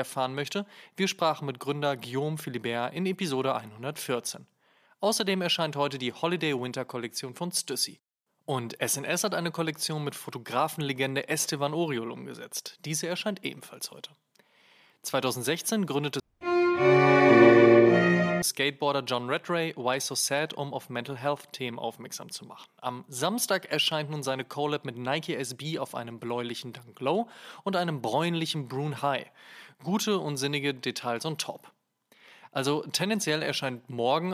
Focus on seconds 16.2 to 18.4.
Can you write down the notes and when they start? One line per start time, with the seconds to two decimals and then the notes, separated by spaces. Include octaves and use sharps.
16.44 F4
16.77 C#3 F#4 D5
17.30 A#2
17.86 F3 F4 D#5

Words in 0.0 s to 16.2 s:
erfahren möchte, wir sprachen mit Gründer Guillaume Philibert in Episode 114. Außerdem erscheint heute die Holiday Winter Kollektion von Stussy. Und SNS hat eine Kollektion mit Fotografenlegende Esteban Oriol umgesetzt. Diese erscheint ebenfalls heute. 2016 gründete